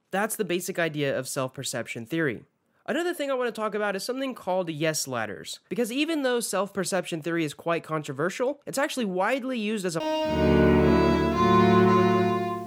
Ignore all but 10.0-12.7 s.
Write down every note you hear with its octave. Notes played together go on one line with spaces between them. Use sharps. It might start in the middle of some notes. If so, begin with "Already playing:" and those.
Already playing: D#4
D#2 D3 F#3
E4
A2 F#3 F4
F4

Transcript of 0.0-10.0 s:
That's the basic idea of self perception theory. Another thing I want to talk about is something called yes ladders. Because even though self perception theory is quite controversial, it's actually widely used as a